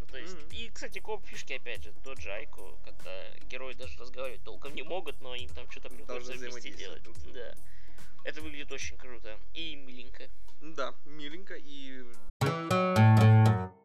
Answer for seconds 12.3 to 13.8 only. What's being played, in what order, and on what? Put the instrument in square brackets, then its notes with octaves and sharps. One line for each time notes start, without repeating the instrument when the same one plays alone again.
[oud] C#3
E3
F#3
A2
F#2
A2
F#2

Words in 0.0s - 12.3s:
Ну, то есть, Мгм. и, кстати, коп фишки, опять же, тот же Айко, когда герои даже разговаривать толком не могут, но им там что-то приходится вместе делать. Да. Это выглядит очень круто. И миленько. Да, миленько, и